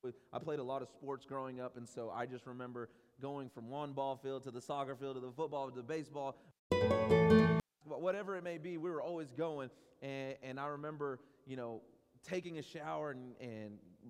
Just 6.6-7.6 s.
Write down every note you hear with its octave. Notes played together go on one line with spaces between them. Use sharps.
B4
A2
C#5
E3 A4
A3
E3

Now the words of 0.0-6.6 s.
I played a lot of sports growing up, and so I just remember going from one ball field to the soccer field to the football to the baseball,